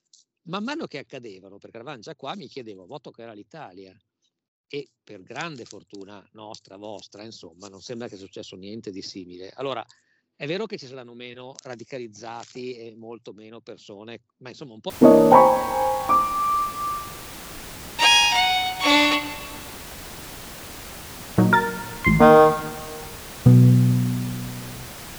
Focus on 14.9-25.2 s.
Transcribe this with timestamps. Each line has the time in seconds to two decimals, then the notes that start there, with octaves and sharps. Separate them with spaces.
15.01 E3 A#3 D4 C#5 D#5
15.31 C5 G5 G#5 A#5 B5 C#6
16.09 D6
17.99 G#5 A#5
18.33 F#5
18.80 D4 C#6
21.38 A#2 F#3 D#4
21.53 A#4 A6
22.04 A1 C6
22.21 D#3 A#3
23.46 B2 F#3 B3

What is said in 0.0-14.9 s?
man mano che accadevano, perché eravamo già qua, mi chiedevo, voto che era l'Italia. E per grande fortuna nostra, vostra, insomma, non sembra che sia successo niente di simile. Allora, è vero che ci saranno meno radicalizzati e molto meno persone, ma insomma un po'